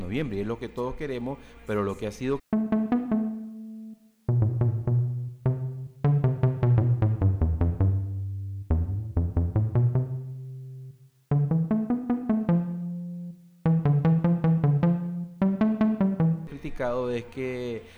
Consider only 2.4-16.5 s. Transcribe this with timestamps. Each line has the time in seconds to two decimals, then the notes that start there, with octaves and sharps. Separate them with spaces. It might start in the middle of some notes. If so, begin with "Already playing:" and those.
2.53 A3
2.72 A3
2.92 B3
3.11 A3
4.28 B2
4.42 A2
4.48 B2
4.61 B2
4.68 A2
4.87 B2
5.46 C3
6.04 D3
6.24 C3
6.43 C3
6.63 B2
6.78 A2
6.82 B2
7.02 A2
7.21 G2
7.41 E2
7.61 F2
7.80 G2
8.70 E2
8.79 F2
8.88 G2
8.98 A2
9.17 F2
9.36 F2
9.56 A2
9.75 B2
9.95 C3
11.31 D3
11.51 E3
11.71 A3
11.90 B3
12.10 B3
12.29 A3
12.49 F3
13.65 E3
13.85 D3
14.05 E3
14.24 F3
14.44 E3
14.64 D3
14.83 F3
15.42 G3
15.61 A3
15.81 A3
16.00 G3
16.20 E3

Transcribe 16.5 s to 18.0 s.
criticado es que